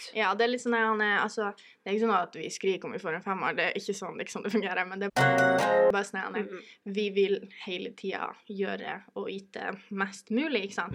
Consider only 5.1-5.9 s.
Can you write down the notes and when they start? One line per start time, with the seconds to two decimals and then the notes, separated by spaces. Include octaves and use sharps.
5.16 C3 F#3 A#3 F#5
5.38 F#5
5.58 A#2 F3 G#3 C4 A#5